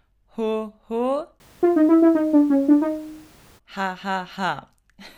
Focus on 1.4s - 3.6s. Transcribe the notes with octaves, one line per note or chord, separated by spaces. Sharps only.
F4
D#4
E4
E4
D#4
D4
C#4
D4
D#4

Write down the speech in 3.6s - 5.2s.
ha, ha, ha.